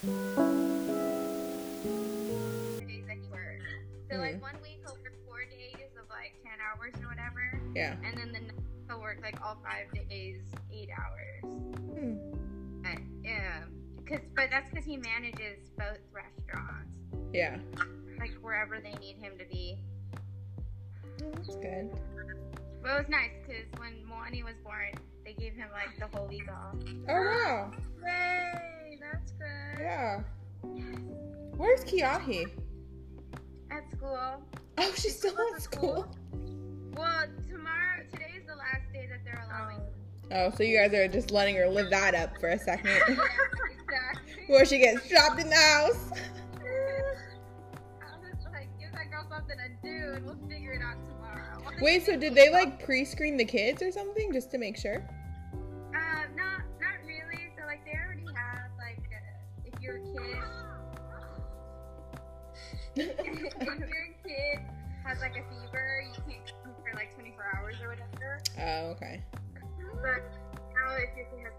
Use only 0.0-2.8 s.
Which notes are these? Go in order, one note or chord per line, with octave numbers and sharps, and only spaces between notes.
G3 B4
C#4 E4
C4 G#4 E5
A3 G#4
A#2 A#4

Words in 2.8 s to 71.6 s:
the days that he works. So like Mm. one week he'll work four days of like ten hours or whatever. Yeah. and then the next he'll work like all five days, eight hours. Hmm. Uh, yeah, cause but that's because he manages both restaurants, Yeah. like wherever they need him to be. Oh, that's good. But it was nice because when Moani was born, they gave him like the whole week off. Oh wow. Yay, that's good. Yeah. Where's Kiahi? At school. Oh, she's still at school. Well, tomorrow, today is the last day that they're oh. allowing. Oh, so you guys are just letting her live that up for a second exactly. before she gets trapped in the house. I was like, give that girl something to do, and we'll figure it out tomorrow. Wait, so did they like pre-screen the kids or something just to make sure? Uh, not not really. So like they already have like uh, if your kid if your kid has like a fever, you can't come for like 24 hours or whatever. Oh, okay. But now if your kid has